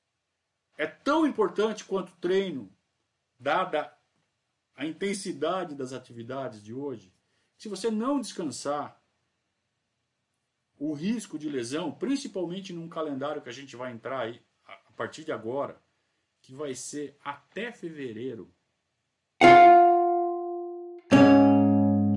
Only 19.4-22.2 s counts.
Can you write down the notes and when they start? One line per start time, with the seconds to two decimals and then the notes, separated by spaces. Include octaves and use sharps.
19.41 F4 F5 F#5
21.12 G#2 C#4